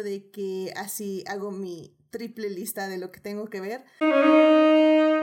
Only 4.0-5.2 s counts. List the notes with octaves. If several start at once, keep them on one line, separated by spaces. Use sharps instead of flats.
D#4
C#4
D#4